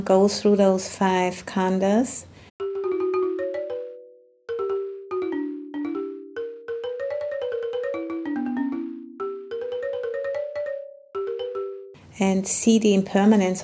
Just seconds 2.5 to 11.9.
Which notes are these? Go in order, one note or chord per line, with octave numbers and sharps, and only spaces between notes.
G4
G4
F#4
E4
F#4
F#4
E4
C#5
D5
B4
A#4
G4
G4
F#4
E4
D4
D4
E4
G4
A#4
A#4
B4
C#5
D5
D5
C#5
B4
A#4
A#4
B4
C#5
E4
E4
D4
B3
B3
C#4
E4
G4
A#4
B4
B4
C#5
B4
A#4
C#5
C#5
D5
D5
C#5
G4
A#4
B4
G4